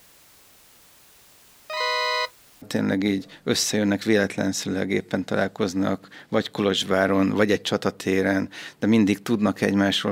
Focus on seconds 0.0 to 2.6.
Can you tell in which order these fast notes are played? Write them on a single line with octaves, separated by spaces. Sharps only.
D#5 B5 C6 B4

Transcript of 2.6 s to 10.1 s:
tényleg így összejönnek véletlenszerűleg éppen találkoznak, vagy Kolozsváron, vagy egy csatatéren, de mindig tudnak egymásról,